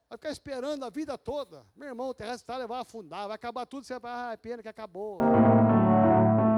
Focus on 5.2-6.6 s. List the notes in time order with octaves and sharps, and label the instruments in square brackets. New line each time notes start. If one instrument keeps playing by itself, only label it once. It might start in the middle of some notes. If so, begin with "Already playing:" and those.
Already playing: [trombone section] C3 D#3 [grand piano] A#3
[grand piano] A2
[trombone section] D3 F#3 [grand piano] A3
[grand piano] A2
A3